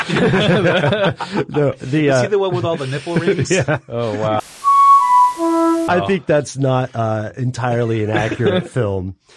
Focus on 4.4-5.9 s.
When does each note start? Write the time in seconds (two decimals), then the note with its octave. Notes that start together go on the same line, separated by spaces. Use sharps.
4.65 C#6
5.00 B5
5.38 E4